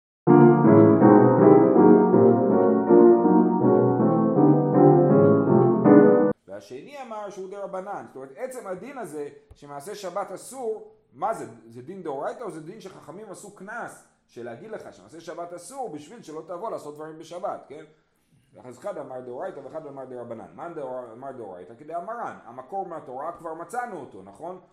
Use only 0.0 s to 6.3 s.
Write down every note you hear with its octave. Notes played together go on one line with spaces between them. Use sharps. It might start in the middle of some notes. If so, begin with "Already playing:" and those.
D3 F3 A#3
A2 E3 G#3 C#4 E4
B2 G#3 C4 D#4 F#4
D#3 G3 C4 E4 G#4
F#3 A#3 D#4 G#4
A#2 G3 C4 F4 A#4
A3 C#4 F#4 A#4
F3 A#3 D4 F4 A#4
F#3 A#3 D#4
B2 G#3 C#4 F#4 A#4
E3 A3 C4
D3 G3 B3 D#4 G4
D3 G3 C4 F4
A2 E3 G#3 C#4
C3 F3 A3
D#3 G#3 B3 D4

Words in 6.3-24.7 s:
והשני אמר שהוא דה רבנן. זאת אומרת, עצם הדין הזה שמעשה שבת אסור, מה זה? זה דין דאורייתא או זה דין שחכמים עשו קנס של להגיד לך שמעשה שבת אסור בשביל שלא תבוא לעשות דברים בשבת, כן? אז אחד אמר דאורייתא ואחד אמר דרבנן. מה אמר דאורייתא? כדי אמרן. המקור מהתורה כבר מצאנו אותו, נכון?